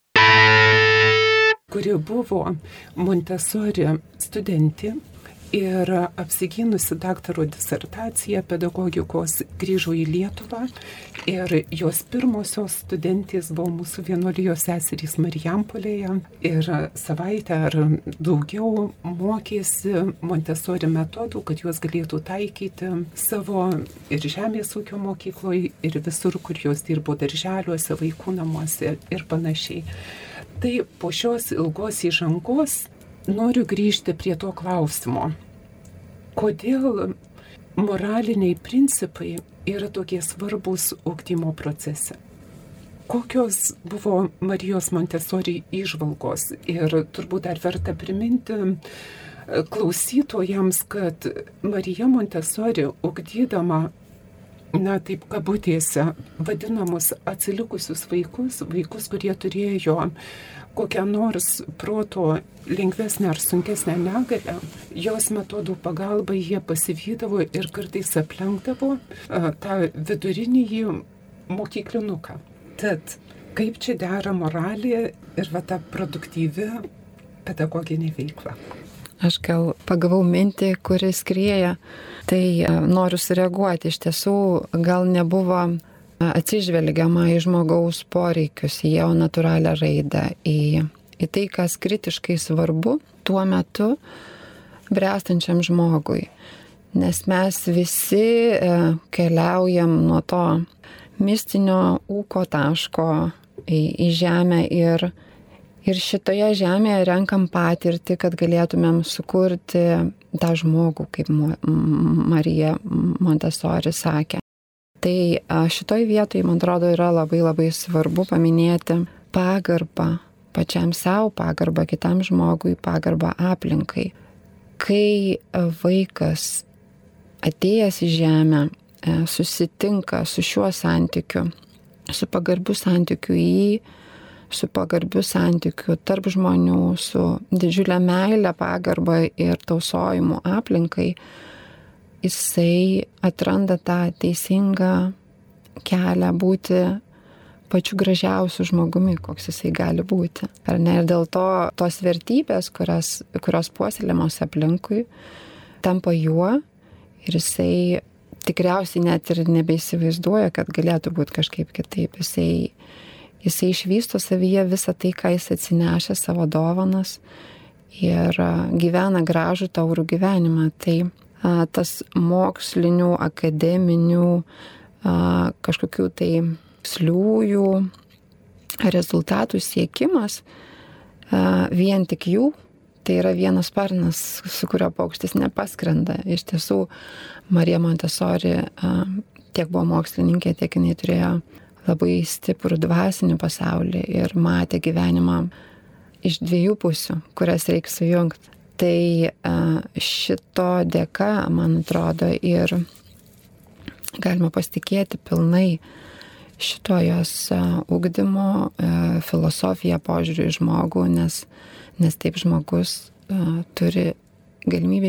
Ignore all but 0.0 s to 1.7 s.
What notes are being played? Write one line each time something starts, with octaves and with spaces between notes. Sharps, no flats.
A4 B5